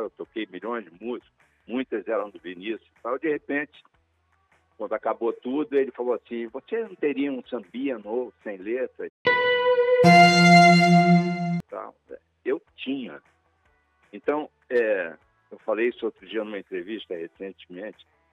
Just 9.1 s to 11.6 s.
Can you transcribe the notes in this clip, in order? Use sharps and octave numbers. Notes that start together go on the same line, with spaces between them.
B4
F3 F5